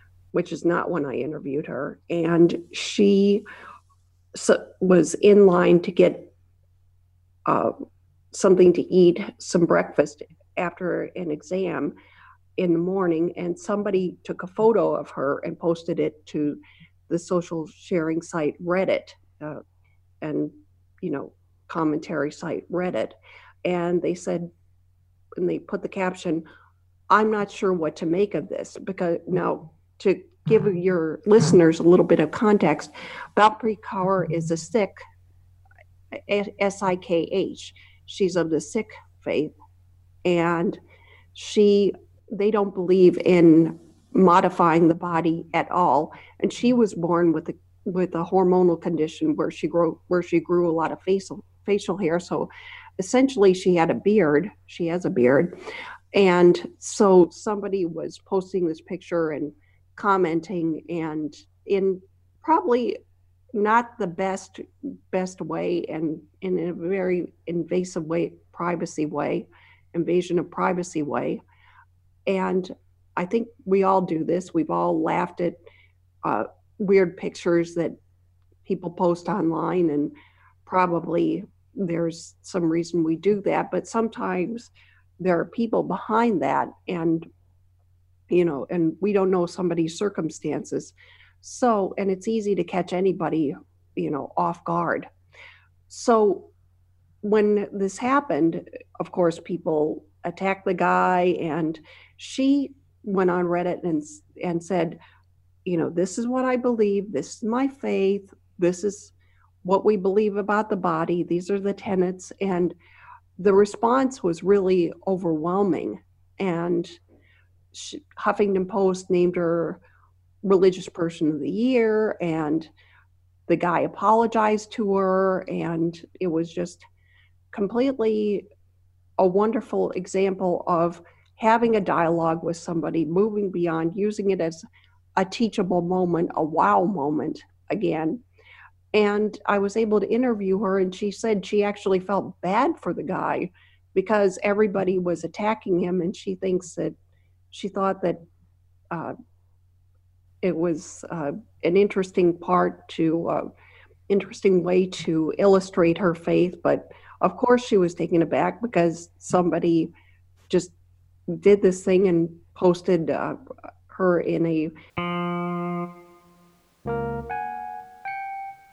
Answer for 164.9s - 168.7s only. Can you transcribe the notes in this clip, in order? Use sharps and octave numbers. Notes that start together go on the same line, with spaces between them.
F3
C#2 A#3 A#4
F#5 G#5
G5 C#7